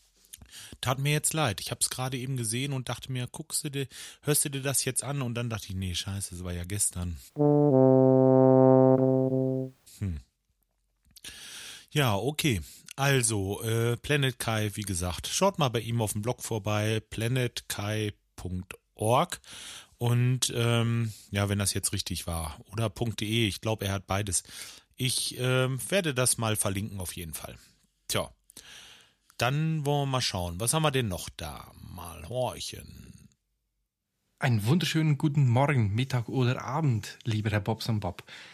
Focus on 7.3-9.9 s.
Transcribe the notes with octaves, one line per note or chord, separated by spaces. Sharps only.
D3
C3
C3
C3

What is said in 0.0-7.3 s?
Tat mir jetzt leid. Ich habe es gerade eben gesehen und dachte mir, guckst du dir, hörst du dir das jetzt an? Und dann dachte ich, nee, scheiße, das war ja gestern.